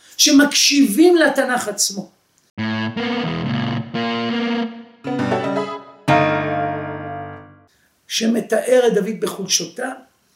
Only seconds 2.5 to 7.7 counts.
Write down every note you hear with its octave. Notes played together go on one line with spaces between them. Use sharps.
A2
A#3 B3
E2 G#3
C#2 A#2
A#3 F4
A#3 B3
C#3 B3
G2 B2 G3
F#4 G4 A4 C#5 E5
C#3 G3 D#5
G#4 E5 B5 D#6
G1 A3 D#4 F5 D7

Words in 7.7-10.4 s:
שמתאר את דוד בחולשותיו